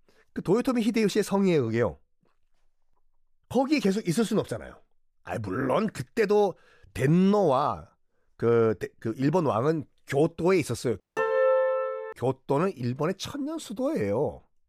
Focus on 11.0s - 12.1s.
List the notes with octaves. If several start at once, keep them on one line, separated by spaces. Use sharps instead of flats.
A4 C5